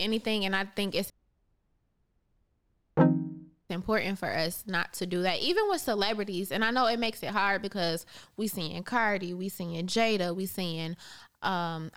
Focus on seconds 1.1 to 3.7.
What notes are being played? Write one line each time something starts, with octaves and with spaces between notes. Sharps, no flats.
D#3 F3 C4 D#4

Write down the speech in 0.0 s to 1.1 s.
anything, and I think it's